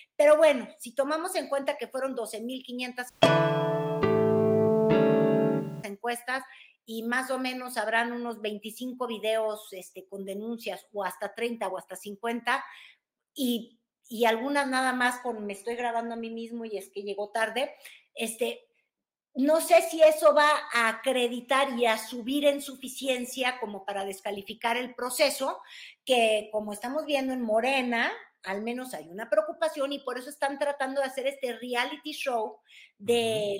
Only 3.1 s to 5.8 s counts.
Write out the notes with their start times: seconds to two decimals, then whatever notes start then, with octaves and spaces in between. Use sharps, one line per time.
3.23 D3 E3 B4 E5
4.03 A2 A3 G4
4.91 D#3 G3 C#4